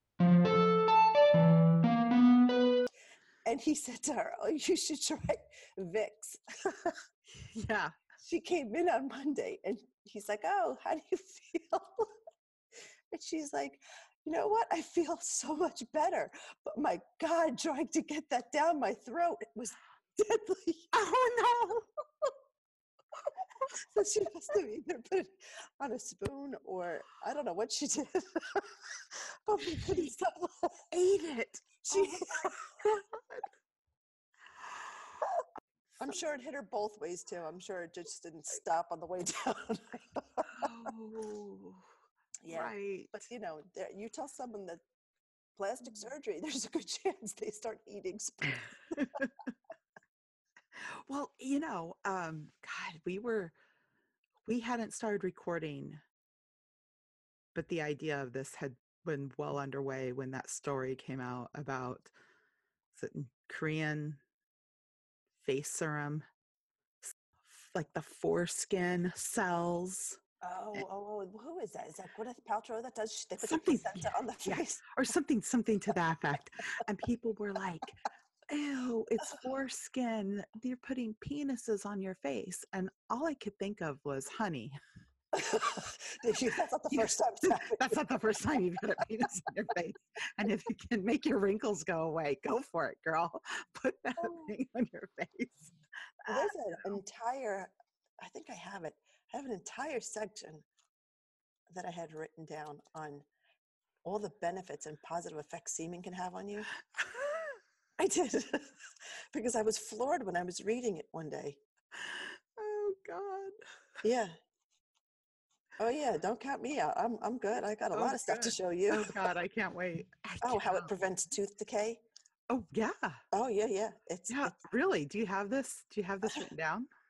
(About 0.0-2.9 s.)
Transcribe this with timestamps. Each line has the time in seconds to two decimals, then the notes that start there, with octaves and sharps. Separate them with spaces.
0.20 F3
0.45 A4
0.88 A5
1.15 D5
1.34 E3
1.84 A#3
2.11 B3
2.49 B4